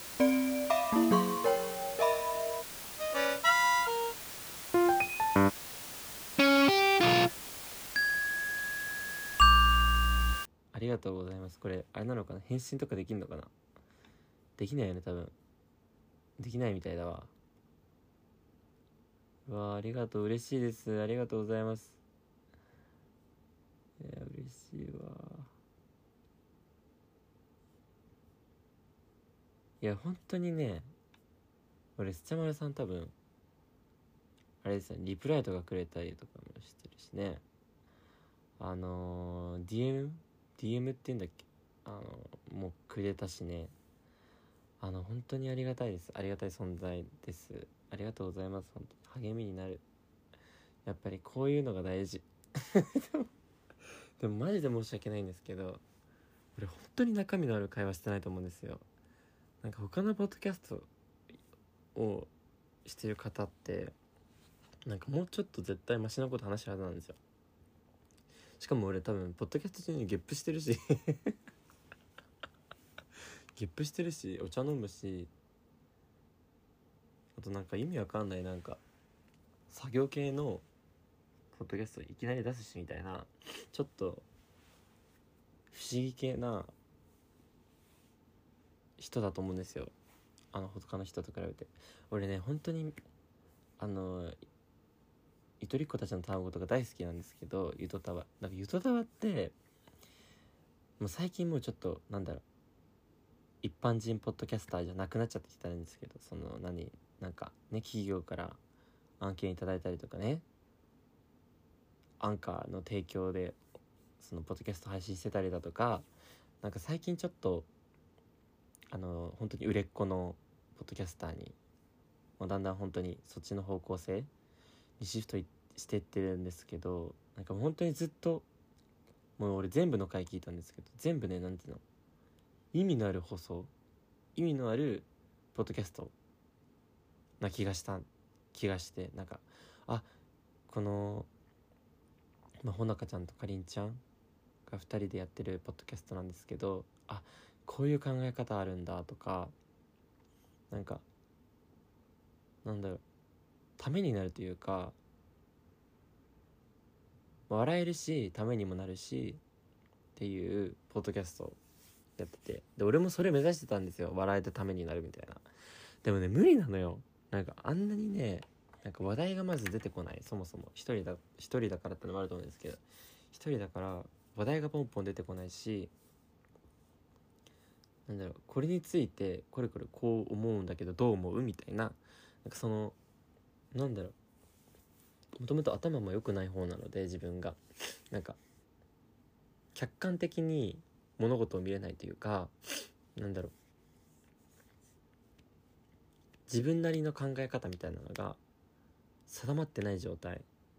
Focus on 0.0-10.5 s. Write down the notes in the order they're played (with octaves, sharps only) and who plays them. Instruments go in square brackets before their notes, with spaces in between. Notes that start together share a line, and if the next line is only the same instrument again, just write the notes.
[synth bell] C4 D5 D7
E5 F5 B5 D6
A#3 E4
F#3 G#4 C6 C#6
A#4 C#5 G5
A#4 D#5 E5 B5
[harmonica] D#5
C#4 B4 D5
F5 B5
A#4
[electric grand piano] F4
G5
D#7
A5
G2
[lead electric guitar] C#4
G4
B1 F4
[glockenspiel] G#6
[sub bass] A#1 [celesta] D6 [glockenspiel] G6 F7